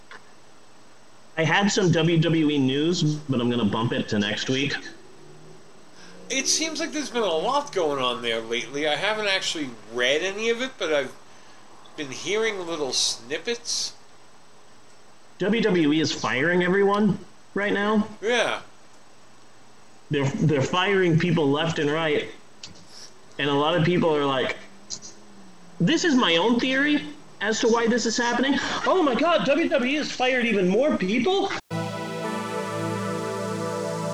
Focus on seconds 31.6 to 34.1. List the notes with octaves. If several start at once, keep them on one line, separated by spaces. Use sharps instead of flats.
A2 E3 G3 B4 E5
A4 D5
A4 D5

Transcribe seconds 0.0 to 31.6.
I had some WWE news, but I'm going to bump it to next week. It seems like there's been a lot going on there lately. I haven't actually read any of it, but I've been hearing little snippets. WWE is firing everyone right now. Yeah. They're they're firing people left and right. And a lot of people are like this is my own theory as to why this is happening. Oh my god, WWE has fired even more people?